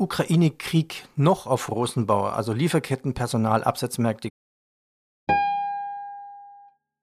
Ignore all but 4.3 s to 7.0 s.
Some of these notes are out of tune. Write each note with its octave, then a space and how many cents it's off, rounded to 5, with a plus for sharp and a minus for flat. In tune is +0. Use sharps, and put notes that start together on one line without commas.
G#5 -45